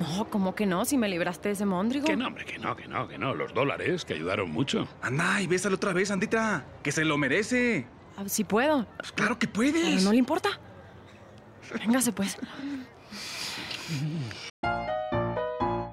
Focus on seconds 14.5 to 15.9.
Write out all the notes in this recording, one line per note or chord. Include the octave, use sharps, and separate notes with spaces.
A#1 A#2 F3 F5 G#5
D#5 F#5
A#1 A#2 F3 D5
B4 D#5
A#1 A#2 F3 G#5 B5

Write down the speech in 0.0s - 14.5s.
No, ¿cómo que no? Si me libraste de ese móndrigo. Que no, hombre, que no, que no, que no. Los dólares que ayudaron mucho. Anda y bésalo otra vez, Sandrita. Que se lo merece. Ah, Si puedo. Pues claro que Pero puedes. no le importa. Véngase, pues.